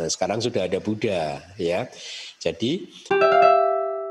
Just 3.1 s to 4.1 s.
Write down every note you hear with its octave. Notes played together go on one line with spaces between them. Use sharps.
G4
E5
F5
E5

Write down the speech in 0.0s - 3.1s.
Nah, sekarang sudah ada Buddha, ya. Jadi